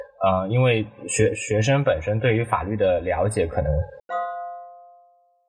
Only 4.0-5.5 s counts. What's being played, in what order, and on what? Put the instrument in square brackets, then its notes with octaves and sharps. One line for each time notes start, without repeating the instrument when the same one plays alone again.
[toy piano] C5 F5 C6 D#6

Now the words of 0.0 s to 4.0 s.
呃，因为学学生本身对于法律的了解可能